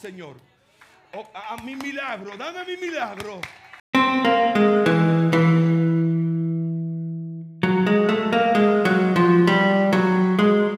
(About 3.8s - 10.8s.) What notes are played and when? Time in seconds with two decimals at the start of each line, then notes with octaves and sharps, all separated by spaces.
3.95 C4
4.25 A#3
4.55 G#3
4.86 E3
5.33 E3
7.63 F#3
7.87 G#3
8.09 A3
8.33 A#3
8.55 G#3
8.85 F#3
9.16 F3
9.47 G3
9.93 F#3
10.39 G#3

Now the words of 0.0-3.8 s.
Señor. a mi milagro, dame mi milagro.